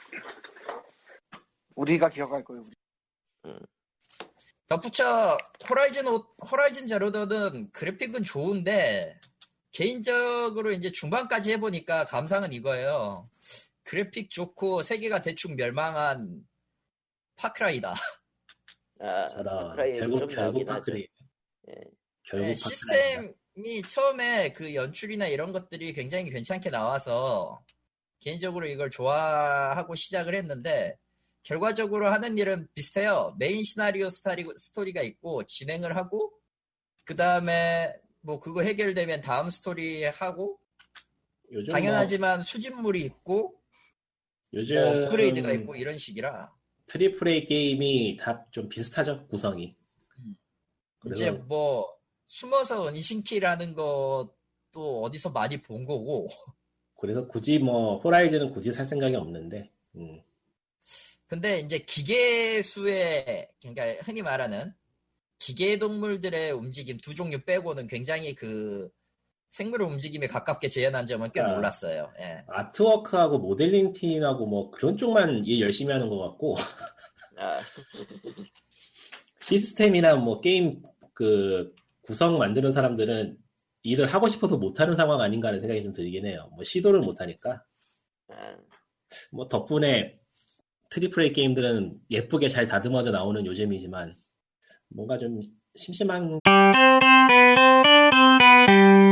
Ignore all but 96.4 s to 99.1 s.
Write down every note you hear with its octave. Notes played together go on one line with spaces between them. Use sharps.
G3 G4
C4 C5
C4 C5
B3 B4
C4 C5
D4 D5
C4 C5
B3 B4
G3 G4